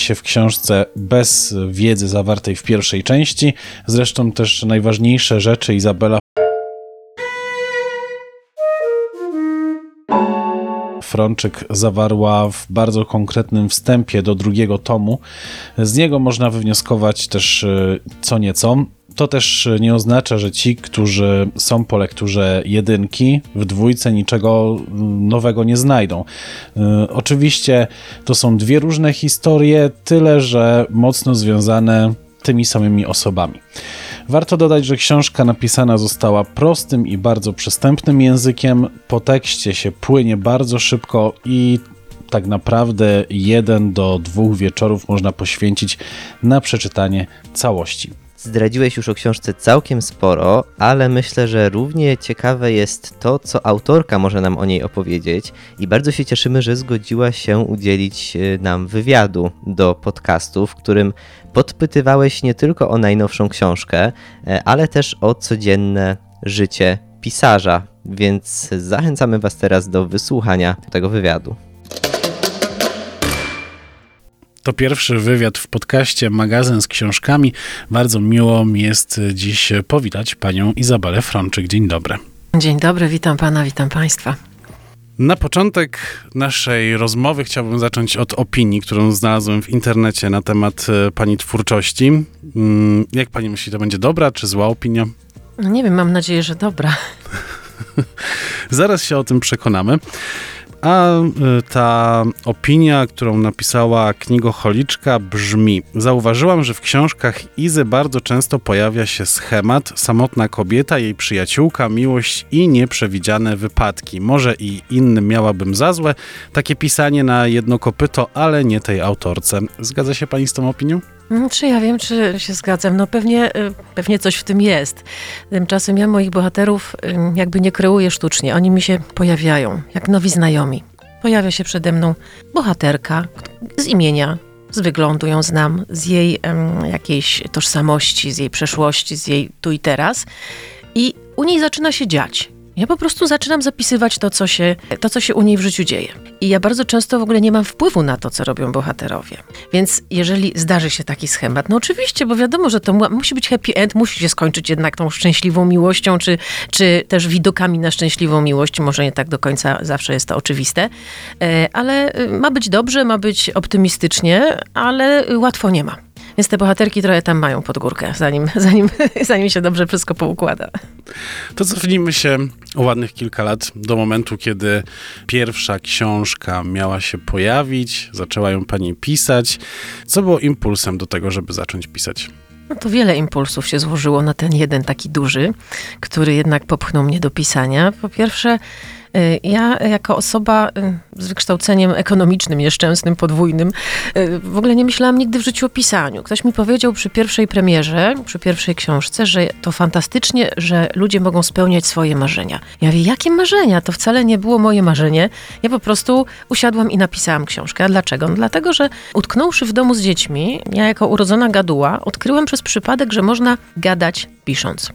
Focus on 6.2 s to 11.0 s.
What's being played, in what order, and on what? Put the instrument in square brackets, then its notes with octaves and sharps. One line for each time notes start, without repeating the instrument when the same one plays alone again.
[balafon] A4 D#5 F5
[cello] B4
[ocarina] D#5
A#4
F4
D#4
[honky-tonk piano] G#3 A3 F#4 C#5 A5